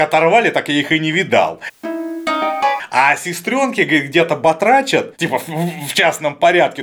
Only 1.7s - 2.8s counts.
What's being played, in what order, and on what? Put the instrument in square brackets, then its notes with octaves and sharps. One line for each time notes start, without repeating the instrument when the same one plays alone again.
[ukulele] D#4 E4
[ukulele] C#4 [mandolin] D#4
[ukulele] D5 D#5 G5
[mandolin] B4 C#5 D5 [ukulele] G#5 A5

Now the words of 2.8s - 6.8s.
А сестренки где-то батрачат, типа в частном порядке.